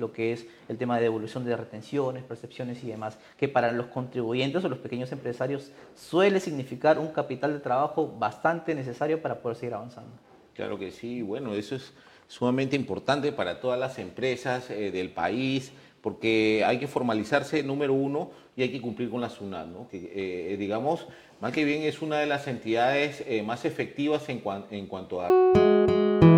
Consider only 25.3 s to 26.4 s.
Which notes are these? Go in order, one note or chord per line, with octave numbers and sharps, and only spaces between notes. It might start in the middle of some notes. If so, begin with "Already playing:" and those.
Already playing: F#4
G#3
G#3
E3